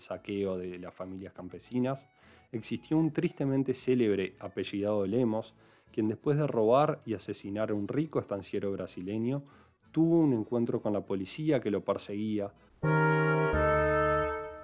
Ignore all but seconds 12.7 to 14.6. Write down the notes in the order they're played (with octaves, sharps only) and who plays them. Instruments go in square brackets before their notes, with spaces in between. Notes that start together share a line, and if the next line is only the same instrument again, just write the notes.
[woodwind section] C3 C#4 A#4 [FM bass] D#3
[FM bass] D2 [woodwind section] D#4 A4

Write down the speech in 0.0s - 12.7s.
saqueo de las familias campesinas, existió un tristemente célebre apellidado Lemos, quien después de robar y asesinar a un rico estanciero brasileño, tuvo un encuentro con la policía que lo perseguía,